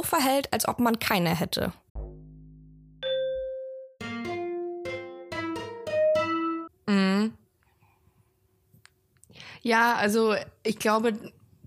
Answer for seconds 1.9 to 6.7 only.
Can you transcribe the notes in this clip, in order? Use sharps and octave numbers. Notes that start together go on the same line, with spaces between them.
G#1
C5
A#3
F4
C4
E4
A#4
D#5
E4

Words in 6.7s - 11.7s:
Mhm. Ja, also ich glaube,